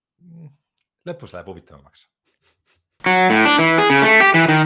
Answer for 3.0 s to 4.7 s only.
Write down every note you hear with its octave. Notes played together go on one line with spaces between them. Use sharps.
F#3
A2
D4
E3
G#4
C#3
A3
G4
E3
D#3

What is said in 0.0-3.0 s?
lõpus läheb huvitavamaks